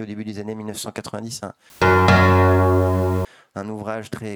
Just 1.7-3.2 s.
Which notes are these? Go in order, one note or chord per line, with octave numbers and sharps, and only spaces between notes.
F#2
F#2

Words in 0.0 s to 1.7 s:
au début des années 1990